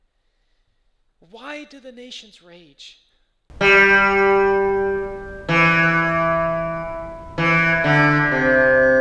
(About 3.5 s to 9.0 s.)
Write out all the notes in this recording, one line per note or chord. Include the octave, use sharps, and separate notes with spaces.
G3
E3
E3
D3
C3